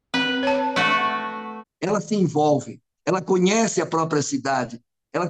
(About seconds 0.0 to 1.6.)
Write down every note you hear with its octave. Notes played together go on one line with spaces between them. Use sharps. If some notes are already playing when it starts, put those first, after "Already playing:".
C4 B4
C#5 A5
A3 F#4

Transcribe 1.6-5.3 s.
ela se envolve, ela conhece a própria cidade, ela